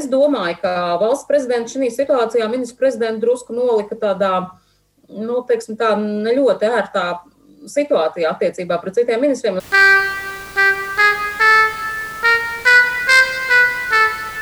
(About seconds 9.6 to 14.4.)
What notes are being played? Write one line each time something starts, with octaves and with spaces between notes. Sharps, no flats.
G4
G4
G#4
A4
A#4
B4
C5
B4
A4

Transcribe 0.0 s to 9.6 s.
Es domāju, ka valsts prezidents šajā situācijā ministru prezidentu drusku nolika tādā, nu, teiksim, tā ne ļoti ērtā situācijā attiecībā pret citiem ministriem.